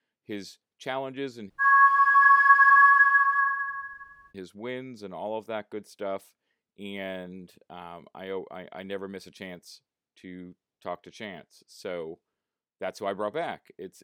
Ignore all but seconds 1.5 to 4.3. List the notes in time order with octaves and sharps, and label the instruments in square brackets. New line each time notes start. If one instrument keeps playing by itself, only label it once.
[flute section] C#6 G#6